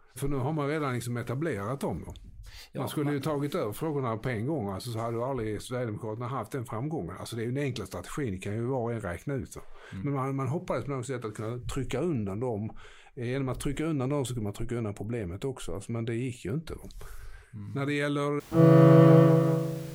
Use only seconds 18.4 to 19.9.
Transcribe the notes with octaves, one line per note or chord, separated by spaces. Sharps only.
C#3 E3